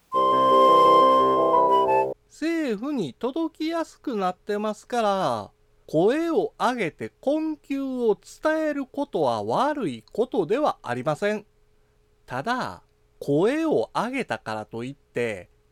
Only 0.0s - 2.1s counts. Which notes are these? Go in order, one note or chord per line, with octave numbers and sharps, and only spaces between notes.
C2 C6
C3
C2
E3
C2
C3
C2
E3
C2 B5
C3 B5
C2 A5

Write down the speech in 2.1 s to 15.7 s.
政府に届きやすくなってますから、声を上げて困窮を伝えることは悪いことではありません。ただ、声を上げたからといって、